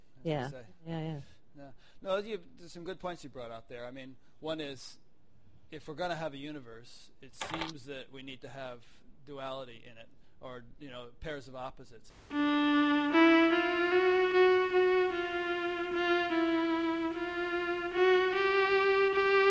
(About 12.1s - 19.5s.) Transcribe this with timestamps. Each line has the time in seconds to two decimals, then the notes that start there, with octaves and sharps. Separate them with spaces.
12.33 D4
13.13 E4
13.53 F4
13.92 F#4
14.33 F#4
14.73 F#4
15.13 F4
15.93 F4
16.33 E4
17.14 F4
17.94 F#4
18.35 G4
19.15 G4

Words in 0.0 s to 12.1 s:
Yeah. yeah, yeah, yeah. No, you, there's some good points you brought out there. I mean, one is if we're going to have a universe, it seems that we need to have duality in it, or you know, pairs of opposites.